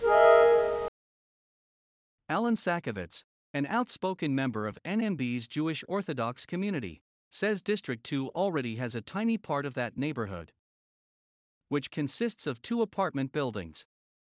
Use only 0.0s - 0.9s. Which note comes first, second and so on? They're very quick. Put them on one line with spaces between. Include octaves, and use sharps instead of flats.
A#4 G#4 D#5 E5